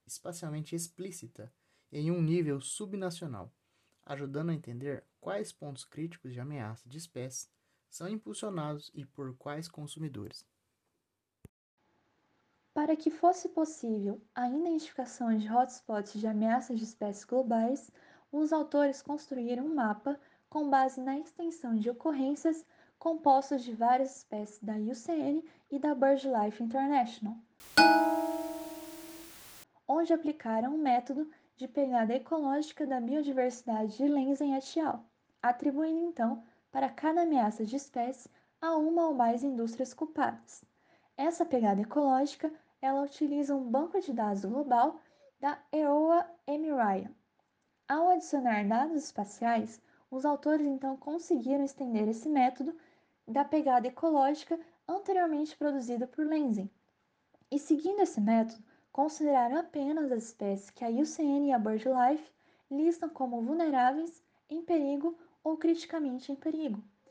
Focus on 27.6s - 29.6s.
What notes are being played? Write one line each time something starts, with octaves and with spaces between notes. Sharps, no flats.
D#4 E4 G#5 F#6